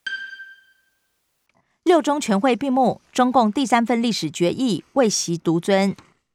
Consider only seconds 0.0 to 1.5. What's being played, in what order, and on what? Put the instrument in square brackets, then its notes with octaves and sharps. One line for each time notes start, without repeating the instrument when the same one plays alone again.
[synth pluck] G6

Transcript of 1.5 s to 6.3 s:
六中全会闭幕，中共第三份历史决议为习独尊，